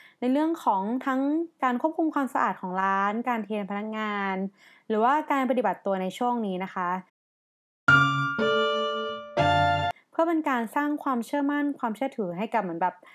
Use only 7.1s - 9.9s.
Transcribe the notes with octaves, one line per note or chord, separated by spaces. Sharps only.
C#3 D6 F6
A3 A4 D5
F#2 D3 D5 F5 A5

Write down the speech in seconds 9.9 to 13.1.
เพื่อเป็นการสร้างความเชื่อมั่นความเชื่อถือให้กับเหมือนแบบ